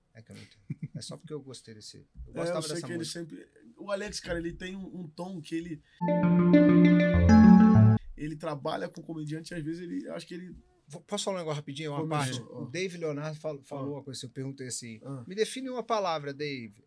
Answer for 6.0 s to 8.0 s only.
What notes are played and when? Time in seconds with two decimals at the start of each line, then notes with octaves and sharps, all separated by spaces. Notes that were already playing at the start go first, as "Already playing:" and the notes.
Already playing: F3 A3 A5
6.08 D4
6.23 F3
6.39 F3
6.53 D4
6.69 F3
6.85 D4
7.00 D4
7.14 F2
7.29 A3 G#5
7.44 F#3
7.60 A3
7.75 A2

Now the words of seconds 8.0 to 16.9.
ele trabalha com comediante, às vezes ele. Acho que ele Posso falar um negócio rapidinho? Uma Começou, parte. O Dave Leonardo falou, falou uma coisa assim, eu perguntei assim, ah. me define uma palavra, Dave.